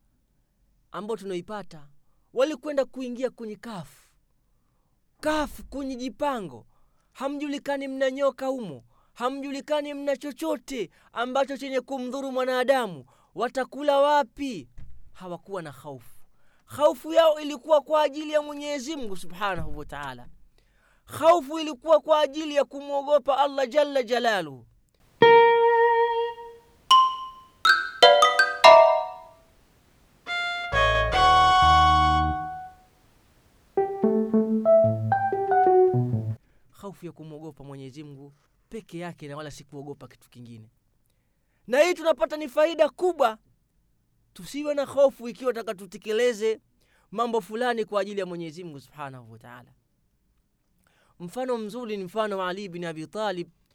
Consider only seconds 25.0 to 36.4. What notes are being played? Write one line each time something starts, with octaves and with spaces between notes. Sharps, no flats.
A#4
C6 F#7 G7
E6 F#6 G6
B4 D5 F5 F#5 B5
D#6 B6
G6
D#5 E5 F#5 A#5 B5 D6
F5
A1 C#5 D#5
D#1 F#5 C#6
D#2
G4
A3
A3
E5
A2
G5
G4
F#5
F#4
B2
A2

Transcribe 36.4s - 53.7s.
Haufu ya kumwogopa mwenyezi mungu peke yake na wala si kitu kingine. Na hii tunapata ni faida kubwa. Tusiwe na hofu ikiwa taka tutekeleze mambo fulani kwa ajili ya mwenyezi mungu subhanahu wataala mfano mzuri ni mfano wa ali bin abi talib